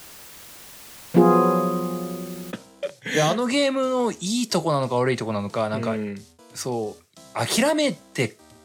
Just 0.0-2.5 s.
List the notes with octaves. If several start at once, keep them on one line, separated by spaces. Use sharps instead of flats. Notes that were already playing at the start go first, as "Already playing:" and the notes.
F3 F#3 B3 F4 G#4